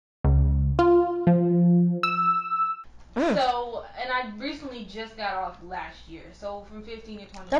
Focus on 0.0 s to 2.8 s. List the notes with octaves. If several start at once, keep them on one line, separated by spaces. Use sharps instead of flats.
C#2
F4
F3
E6